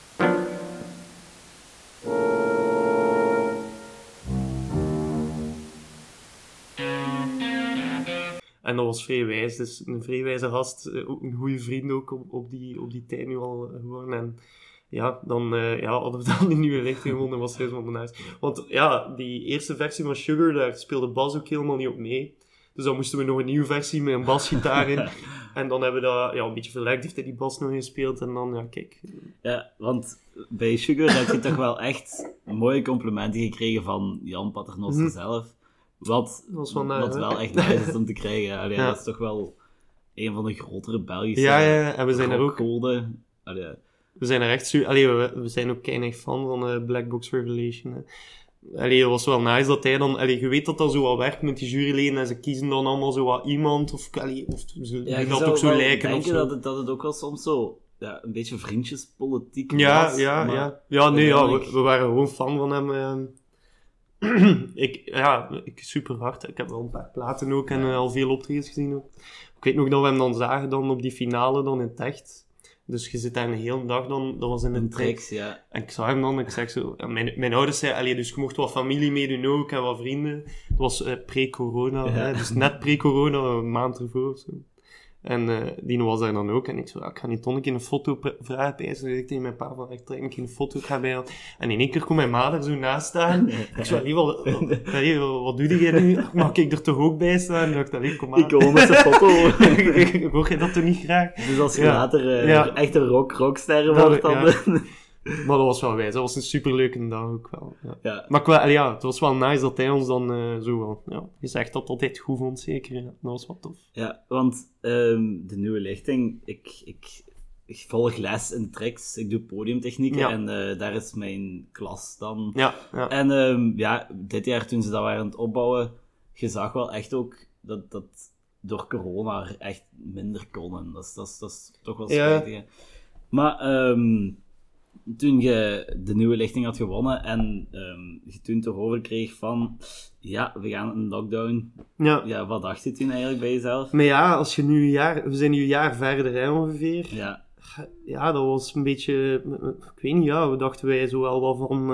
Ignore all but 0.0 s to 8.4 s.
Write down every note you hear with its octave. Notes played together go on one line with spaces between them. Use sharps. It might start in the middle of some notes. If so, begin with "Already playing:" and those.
D#3 F3 F#3 B3 D4
A#1 A2 C#3 A4 A#4
C2
D#2
C#3 B4
C4
A#3
E2 B2
F3 C5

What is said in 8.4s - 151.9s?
En dat was vrij wijs. Dus een vrij wijze gast. eh, een goede vriend ook op, op, die, op die tijd nu al eh, geworden. En ja, dan eh, ja, hadden we dan die nieuwe lichting gevonden. was hij van nice. Want ja, die eerste versie van Sugar, daar speelde Bas ook helemaal niet op mee. Dus dan moesten we nog een nieuwe versie met een basgitaar in. en dan hebben we dat ja, een beetje verlegd, heeft hij die bas nog gespeeld. En dan, ja, kijk. Ja, want bij Sugar heb je toch wel echt mooie complimenten gekregen van Jan Paternoster Mhm. zelf. Wat, wel, wat wel echt nice is om te krijgen. Allee, Ja. Dat is toch wel een van de grotere Belgische Ja, ja, en we zijn er ook, rockgoden. Allee, we zijn er echt Allee, we, we zijn ook keinig fan van eh, Black Box Revelation. Hè. Allee, het was wel nice dat hij dan, allee, je weet dat dat zo wat werkt met die juryleden en ze kiezen dan allemaal zo wat iemand, of, allee, of ze Ja, dat ook zo lijken of zo. dat het, dat het ook wel soms zo ja, een beetje vriendjespolitiek Ja, was. ja, maar ja. Ja, nee, ja, we, waren gewoon fan van hem. ehm. ik, ja, ik super hard. Ik heb wel een paar platen ook en Ja. eh, al veel optredens gezien ook. Ik weet nog dat we hem dan zagen dan op die finale dan in het echt. Dus je zit daar een hele dag dan, dat was in een Een trek. tricks, ja. En ik zag hem dan, ik zeg zo, mijn, mijn ouders zeiden, allee, dus je mocht wat familie meedoen ook en wat vrienden. Het was eh, pre-corona, Ja. dus net pre-corona, een maand ervoor of zo. En eh die was daar dan ook. En ik zo, ja, ik ga niet toch een foto vragen bij. Ik tegen mijn pa van, ik trek een foto, ik ga bij jou. En in één keer komt mijn ma er zo naast staan. Ik zo, allee, wat, wat, allee, wat, wat doe jij nu? Mag ik er toch ook bij staan? En ik dacht, allee, kom aan. Ik kom met zijn foto. Hoor je dat toch niet graag? Dus als je Ja. later eh, Ja. echt een rock rockster wordt, dan... Maar dat was wel wijs. Dat was een superleuke dag ook wel. Ja. ja. Maar qua, ja, het was wel nice dat hij ons dan eh, zo wel ja, gezegd dat altijd goed vond, zeker. Ja. Dat was wel tof. Ja, want ehm, de nieuwe lichting, ik, ik, ik volg les in tricks, ik doe podiumtechnieken Ja. en eh, daar is mijn klas dan. Ja, ja. En ehm, ja, dit jaar toen ze dat waren aan het opbouwen, je zag wel echt ook dat, dat door corona echt minder konden. Dat is, dat is, dat is toch wel spijtig. Maar ehm, toen je de nieuwe lichting had gewonnen en ehm, je toen toch overkreeg van, ja, we gaan een lockdown. ja. Ja, wat dacht je toen eigenlijk bij jezelf? Maar ja, als je nu een jaar... We zijn nu een jaar verder, hè, ongeveer. Ja, Ja, dat was een beetje... Ik weet niet, ja, we dachten wij zo wel wat van...